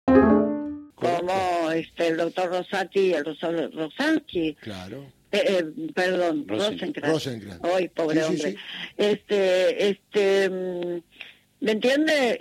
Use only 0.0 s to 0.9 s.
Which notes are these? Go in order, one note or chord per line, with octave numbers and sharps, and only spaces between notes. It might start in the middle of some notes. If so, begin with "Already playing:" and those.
C4
G#4
A3
D4